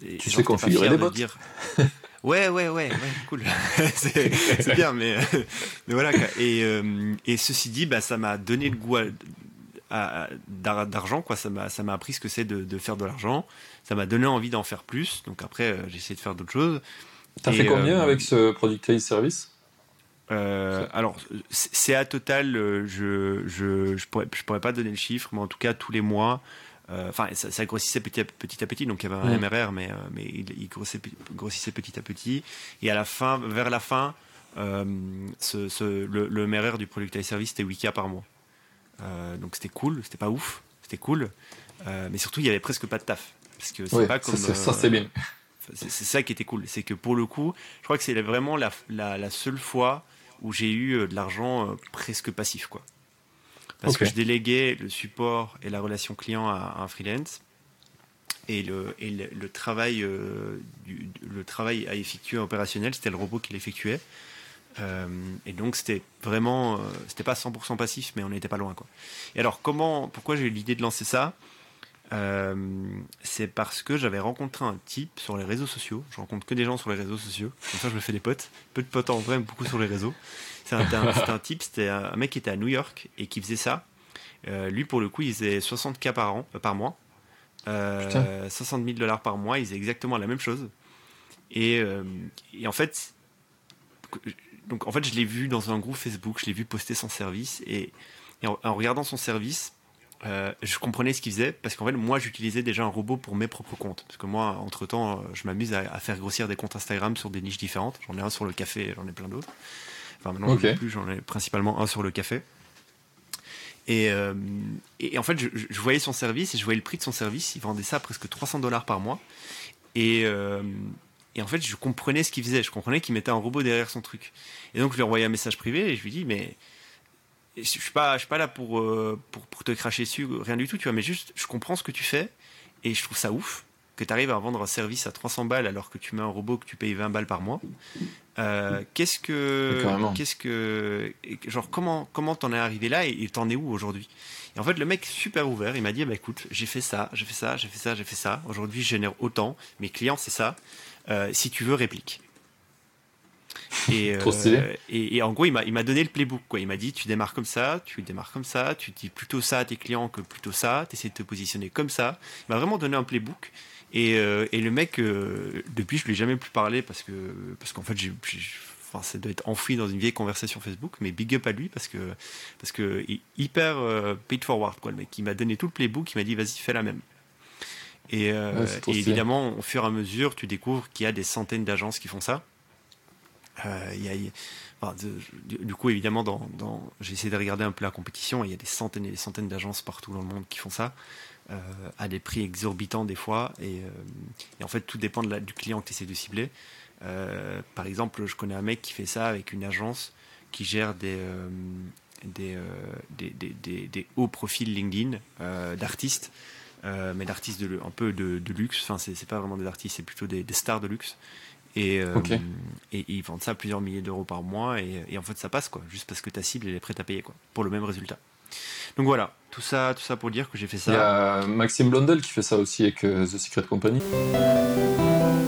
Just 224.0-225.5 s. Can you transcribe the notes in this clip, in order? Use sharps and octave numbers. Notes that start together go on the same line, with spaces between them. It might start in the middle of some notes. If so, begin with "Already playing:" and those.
Already playing: G3
C3 C5
B3 E5
C3 D5
G3 G4
E3 E4
C4 B4